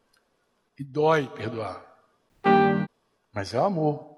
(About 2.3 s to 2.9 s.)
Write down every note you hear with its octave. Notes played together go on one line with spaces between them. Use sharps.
G2 D#3 A#3 D4 G4